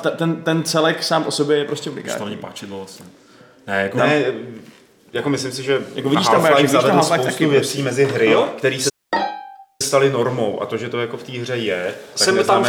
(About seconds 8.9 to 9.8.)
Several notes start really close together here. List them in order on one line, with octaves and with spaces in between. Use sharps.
A#5 G#5 G5